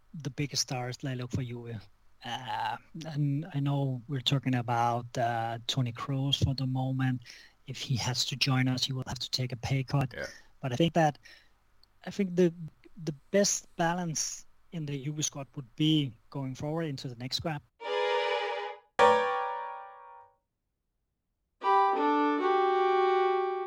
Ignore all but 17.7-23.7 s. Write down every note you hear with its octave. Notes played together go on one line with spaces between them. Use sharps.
G#4 A#4 B4 D5 G#5
A#4 B4 C#5 D5 G5
G4 B5
D4 A4
F#4 G4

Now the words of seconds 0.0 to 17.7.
the biggest stars they look for you. Uh, and I know we're talking about uh, Toni Kroos for the moment. If he has to join us, he will have to take a pay cut. Yeah. But I think that I think the the best balance in the Juve squad would be going forward into the next squad